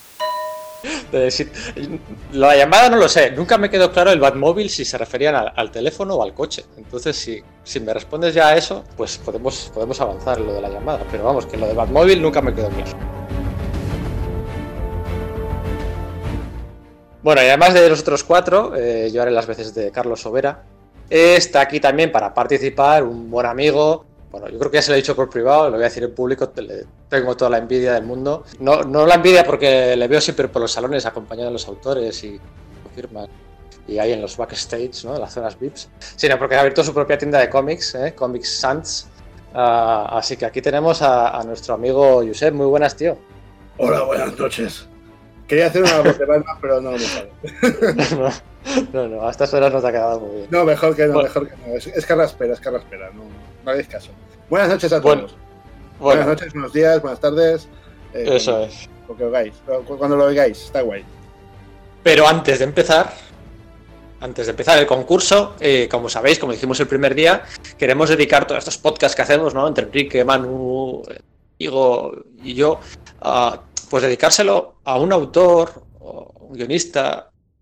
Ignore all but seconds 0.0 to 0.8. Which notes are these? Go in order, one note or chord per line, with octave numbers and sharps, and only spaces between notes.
D#5 B5